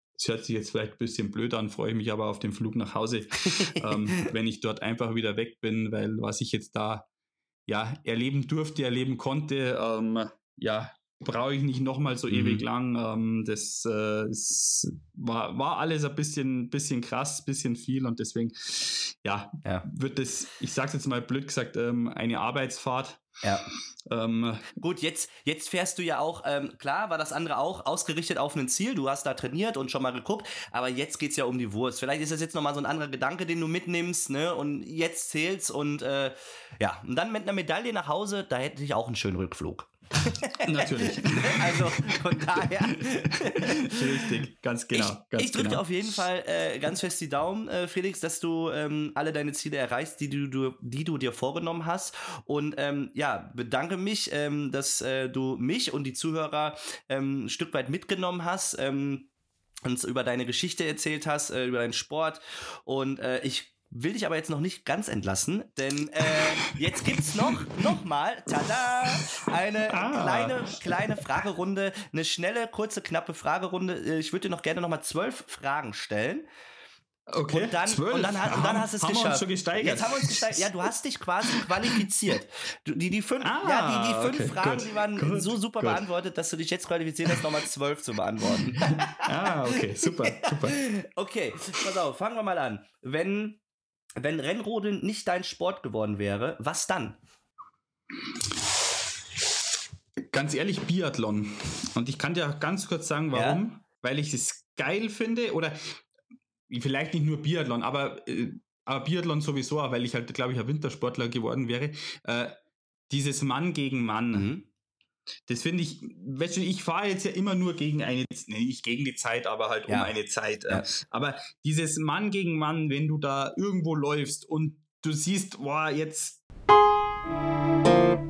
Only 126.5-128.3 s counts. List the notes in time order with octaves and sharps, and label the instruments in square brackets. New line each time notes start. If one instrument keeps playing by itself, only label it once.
[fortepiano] G#4 C6
[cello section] D3 E4
[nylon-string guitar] F3 A#3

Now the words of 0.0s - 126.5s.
das hört sich jetzt vielleicht ein bisschen blöd an, freue ich mich aber auf den Flug nach Hause, ähm, wenn ich dort einfach wieder weg bin, weil was ich jetzt da ja erleben durfte, erleben konnte, ähm, ja, brauche ich nicht nochmal so mhm. ewig lang. Ähm, das äh, ist, war, war alles ein bisschen, bisschen krass, bisschen viel und deswegen, ja, ja. wird das, ich sag's jetzt mal blöd gesagt, ähm, eine Arbeitsfahrt. Ja. Ähm, Gut, jetzt, jetzt fährst du ja auch, ähm, klar war das andere auch ausgerichtet auf ein Ziel, du hast da trainiert und schon mal geguckt, aber jetzt geht's ja um die Wurst. Vielleicht ist das jetzt nochmal so ein anderer Gedanke, den du mitnimmst, ne, und jetzt zählt's und äh, ja, und dann mit einer Medaille nach Hause, da hätte ich auch einen schönen Rückflug. Natürlich. also von daher. Richtig, ganz genau. Ganz ich, ich drücke genau. auf jeden Fall äh, ganz fest die Daumen, äh, Felix, dass du ähm, alle deine Ziele erreichst, die du, du, die du dir vorgenommen hast. Und ähm, ja, bedanke mich, ähm, dass äh, du mich und die Zuhörer ähm, ein Stück weit mitgenommen hast. Ähm, uns über deine Geschichte erzählt hast, äh, über deinen Sport. Und äh, ich will dich aber jetzt noch nicht ganz entlassen, denn äh, jetzt gibt's noch noch mal, tada, eine ah. kleine kleine Fragerunde, eine schnelle, kurze, knappe Fragerunde. Äh, ich würde dir noch gerne noch mal zwölf Fragen stellen. Okay, und dann, und dann, und dann hast du es haben geschafft. Wir uns schon gesteigert. Jetzt haben wir uns gesteigert. Ja, du hast dich quasi qualifiziert. Du, die, die fünf, ah, ja, die, die fünf okay, Fragen, gut, die waren gut, so super gut. beantwortet, dass du dich jetzt qualifiziert hast, nochmal zwölf zu beantworten. ah, okay, super, super. Okay, pass auf, fangen wir mal an. Wenn wenn Rennrodeln nicht dein Sport geworden wäre, was dann? Ganz ehrlich, Biathlon. Und ich kann dir ganz kurz sagen, warum. Ja? Weil ich es geil finde oder vielleicht nicht nur Biathlon, aber, äh, aber Biathlon sowieso, weil ich halt, glaube ich, ein Wintersportler geworden wäre. Äh, dieses Mann gegen Mann. Mhm. Das finde ich, weißt du, ich fahre jetzt ja immer nur gegen eine, nee, nicht gegen die Zeit, aber halt ja. um eine Zeit. Ja. Aber dieses Mann gegen Mann, wenn du da irgendwo läufst und du siehst, boah, jetzt